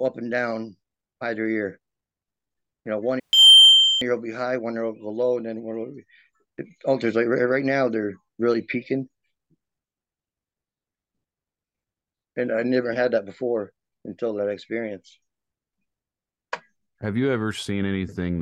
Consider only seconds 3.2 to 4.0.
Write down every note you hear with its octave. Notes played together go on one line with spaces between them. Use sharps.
G7